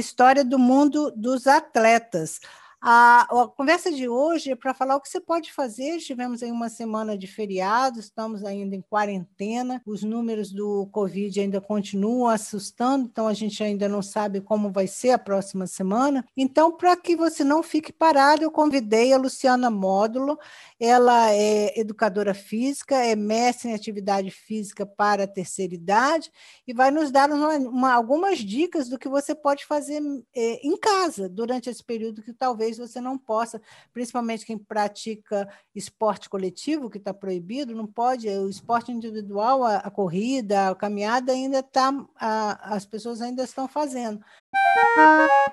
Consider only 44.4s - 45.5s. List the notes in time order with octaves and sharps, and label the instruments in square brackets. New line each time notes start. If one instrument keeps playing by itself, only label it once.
[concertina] G5
[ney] F5
[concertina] A#4
[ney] G#5
[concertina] D#4 [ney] A#5
[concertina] C#5
[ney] G#5